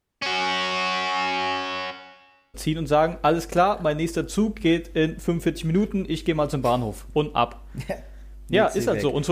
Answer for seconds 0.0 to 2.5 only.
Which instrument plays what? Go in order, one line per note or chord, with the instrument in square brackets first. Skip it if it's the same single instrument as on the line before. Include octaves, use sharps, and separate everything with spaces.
[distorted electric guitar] C#4 F#4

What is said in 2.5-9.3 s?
ziehen und sagen, alles klar, mein nächster Zug geht in 45 Minuten, ich gehe mal zum Bahnhof und ab. Ja, ist halt so. Und, so,